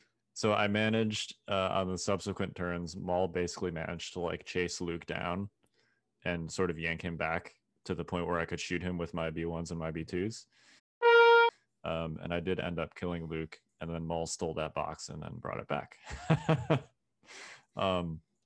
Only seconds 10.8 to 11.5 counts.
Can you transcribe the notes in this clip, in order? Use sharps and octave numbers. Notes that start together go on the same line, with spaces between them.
A#4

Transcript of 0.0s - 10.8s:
so I managed uh, on the subsequent turns, Maul basically managed to like chase Luke down and sort of yank him back to the point where I could shoot him with my B1s and my B2s.